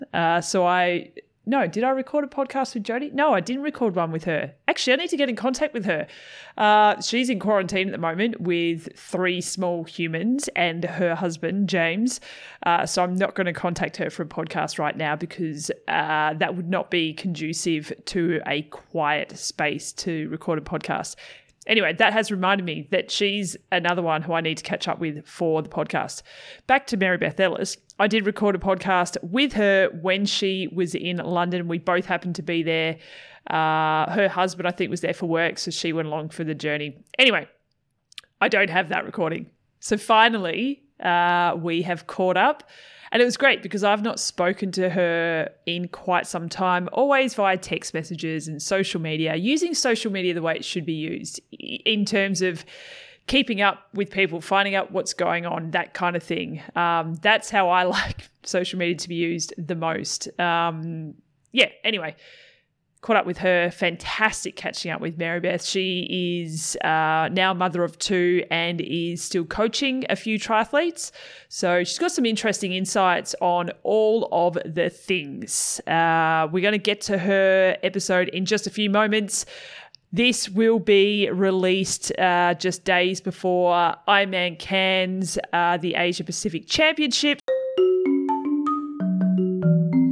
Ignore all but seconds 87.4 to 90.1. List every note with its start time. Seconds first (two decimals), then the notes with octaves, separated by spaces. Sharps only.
87.48 C5
87.78 F#4
88.06 C#4
88.29 A5
88.45 D4
88.66 D#6
89.00 F#3
89.22 F#3
89.38 F#4
89.62 E3
89.93 C4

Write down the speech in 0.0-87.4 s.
Uh, so I no, did I record a podcast with Jodie? No, I didn't record one with her. Actually, I need to get in contact with her. Uh, she's in quarantine at the moment with three small humans and her husband, James. Uh, so I'm not going to contact her for a podcast right now because uh, that would not be conducive to a quiet space to record a podcast. Anyway, that has reminded me that she's another one who I need to catch up with for the podcast. Back to Mary Beth Ellis. I did record a podcast with her when she was in London. We both happened to be there. Uh, her husband, I think, was there for work, so she went along for the journey. Anyway, I don't have that recording. So finally, uh, we have caught up. And it was great because I've not spoken to her in quite some time, always via text messages and social media, using social media the way it should be used in terms of keeping up with people, finding out what's going on, that kind of thing. Um, that's how I like social media to be used the most. Um, yeah, anyway caught up with her. Fantastic catching up with Mary Beth. She is uh, now mother of two and is still coaching a few triathletes. So she's got some interesting insights on all of the things. Uh, we're going to get to her episode in just a few moments. This will be released uh, just days before Ironman Cairns, uh, the Asia Pacific Championship.